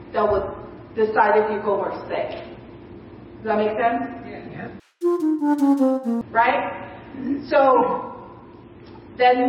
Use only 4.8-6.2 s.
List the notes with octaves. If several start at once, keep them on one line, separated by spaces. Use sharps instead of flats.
F4
D#4
D4
C#4
C4
A#3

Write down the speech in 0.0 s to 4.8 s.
that would decide if you go or stay. Does that make sense? Yeah.